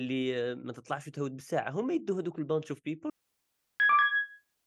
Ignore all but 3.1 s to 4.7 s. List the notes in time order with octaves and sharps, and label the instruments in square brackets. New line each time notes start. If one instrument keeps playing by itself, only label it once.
[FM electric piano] G#6
D6
G#6